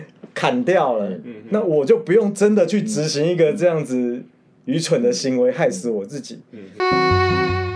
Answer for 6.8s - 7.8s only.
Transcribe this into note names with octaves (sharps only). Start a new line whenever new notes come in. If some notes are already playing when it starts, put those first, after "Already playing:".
Already playing: F#4
D#3 F#3 C4
F#2
D#3 F#3 C4
F#2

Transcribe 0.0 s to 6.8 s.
砍掉了，那我就不用真的去执行一个这样子愚蠢的行为，害死我自己。